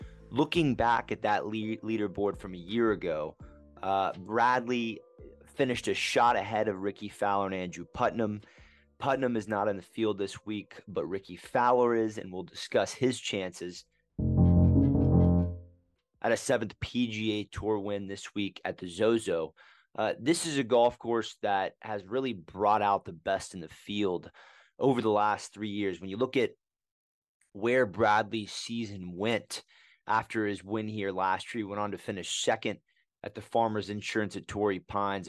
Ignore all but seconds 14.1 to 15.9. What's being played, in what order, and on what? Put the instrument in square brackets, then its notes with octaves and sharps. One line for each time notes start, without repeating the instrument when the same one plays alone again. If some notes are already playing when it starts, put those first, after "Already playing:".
[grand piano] F1
F2
F1
C#3
F1
F2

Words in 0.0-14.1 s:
Looking back at that leaderboard from a year ago, uh, Bradley finished a shot ahead of Rickie Fowler and Andrew Putnam. Putnam is not in the field this week, but Rickie Fowler is, and we'll discuss his chances